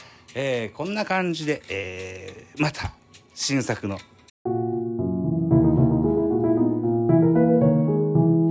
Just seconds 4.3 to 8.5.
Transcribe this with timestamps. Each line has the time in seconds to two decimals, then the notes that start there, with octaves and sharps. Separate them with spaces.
4.45 A#2 F#4
4.72 A#2
4.98 F#2
5.24 E3
5.51 D#2 E4
5.64 D#4
5.77 D#2 E4
5.91 D#4
6.04 G#3 E4
6.17 E4
6.30 A#2 F#4
6.44 E4
6.57 B3 D#4
6.83 A#2
7.09 E3 E4
7.22 A#4
7.35 A#3 B4
7.48 B4
7.61 D#3 C#5
7.88 G#3
8.15 E3